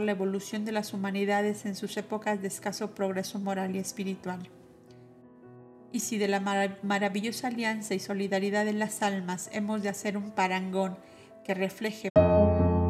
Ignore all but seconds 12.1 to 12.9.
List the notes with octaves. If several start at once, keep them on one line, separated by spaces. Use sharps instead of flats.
F2 D#5
G#3
F2